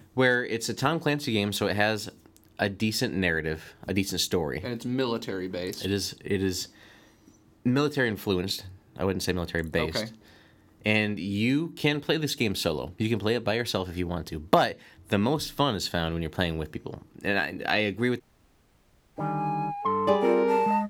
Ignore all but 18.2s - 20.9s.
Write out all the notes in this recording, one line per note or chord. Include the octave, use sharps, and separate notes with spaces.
D3 D#3 G3 G#5
G2 A4 C6
G3 G#4 D5
C4 F4 A4 A#4
A5
G#3 D#5